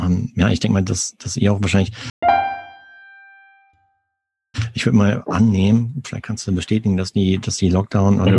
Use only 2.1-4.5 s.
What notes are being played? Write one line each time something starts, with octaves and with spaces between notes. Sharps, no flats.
F5
G5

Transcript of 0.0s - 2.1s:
ähm, ja, ich denke mal, dass, dass ihr auch wahrscheinlich,